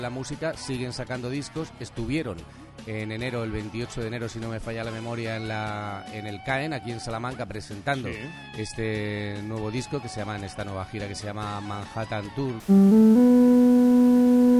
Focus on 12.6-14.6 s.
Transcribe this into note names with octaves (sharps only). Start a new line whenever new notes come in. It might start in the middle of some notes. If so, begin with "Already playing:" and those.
G3
A3
B3